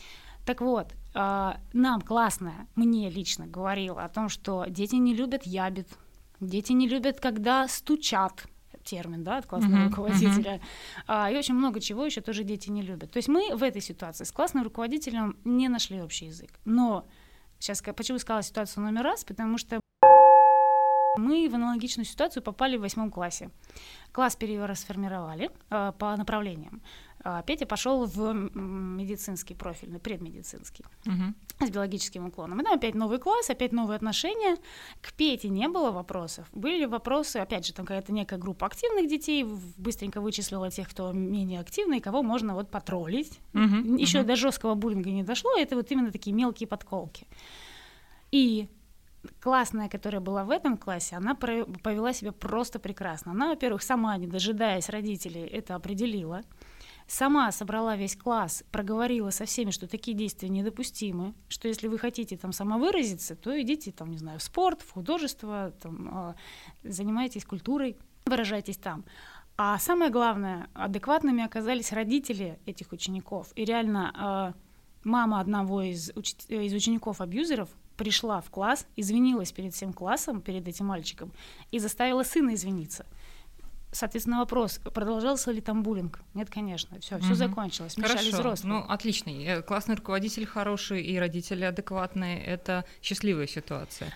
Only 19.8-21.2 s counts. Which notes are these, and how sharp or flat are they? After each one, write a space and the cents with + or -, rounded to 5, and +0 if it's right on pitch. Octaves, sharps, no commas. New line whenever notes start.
C5 +30 A5 -45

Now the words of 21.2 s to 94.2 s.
мы в аналогичную ситуацию попали в восьмом классе. Класс перерасформировали э, по направлениям. Э, Петя пошел в медицинский профильный, предмедицинский, угу. с биологическим уклоном. И там опять новый класс, опять новые отношения. К Пете не было вопросов. Были вопросы, опять же, там какая-то некая группа активных детей, быстренько вычислила тех, кто менее активный, кого можно вот потроллить. Угу, Еще угу. до жесткого буллинга не дошло, это вот именно такие мелкие подколки. И классная, которая была в этом классе, она повела себя просто прекрасно. Она, во-первых, сама, не дожидаясь родителей, это определила. Сама собрала весь класс, проговорила со всеми, что такие действия недопустимы, что если вы хотите там самовыразиться, то идите там, не знаю, в спорт, в художество, там, а, занимайтесь культурой, выражайтесь там. А самое главное, адекватными оказались родители этих учеников. И реально а, мама одного из, уч- из учеников-абьюзеров пришла в класс, извинилась перед всем классом, перед этим мальчиком, и заставила сына извиниться. Соответственно, вопрос, продолжался ли там буллинг? Нет, конечно, все, все закончилось. Мешали Хорошо, взрослые. ну отличный, э, классный руководитель хороший и родители адекватные, это счастливая ситуация.